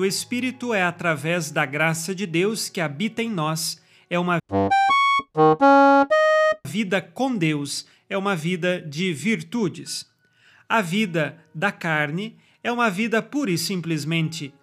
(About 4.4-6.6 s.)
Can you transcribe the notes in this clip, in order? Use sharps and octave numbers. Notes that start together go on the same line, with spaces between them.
G2
G5
C#6
D#3
C#4
D#5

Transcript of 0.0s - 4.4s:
Espírito é através da graça de Deus que habita em nós, é uma